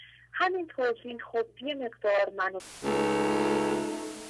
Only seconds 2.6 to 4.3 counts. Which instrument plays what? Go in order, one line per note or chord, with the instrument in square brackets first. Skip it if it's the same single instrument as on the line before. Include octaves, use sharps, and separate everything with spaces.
[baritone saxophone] C#2 [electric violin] A3 D#4